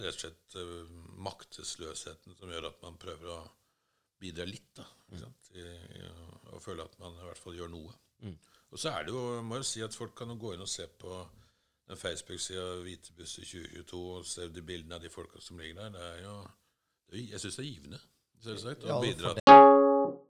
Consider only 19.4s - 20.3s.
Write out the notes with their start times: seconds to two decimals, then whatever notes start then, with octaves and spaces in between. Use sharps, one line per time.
19.47 C#4 G#4